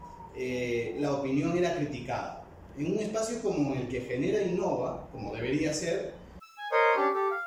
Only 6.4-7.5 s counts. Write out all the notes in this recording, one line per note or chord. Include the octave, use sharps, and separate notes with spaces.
E6
G#5
A#4 C5 C#5 D#5
C#4 D4 G4
G4 A4
F5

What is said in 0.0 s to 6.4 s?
Eh, la opinión era criticada. En un espacio como el que genera Innova, como debería ser,